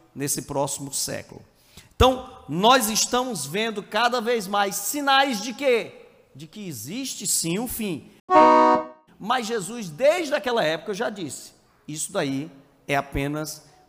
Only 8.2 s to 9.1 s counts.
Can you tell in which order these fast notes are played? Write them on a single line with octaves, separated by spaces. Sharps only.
F#4 D#4 B3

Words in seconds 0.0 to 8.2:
nesse próximo século. Então, nós estamos vendo cada vez mais sinais de quê? De que existe sim um fim.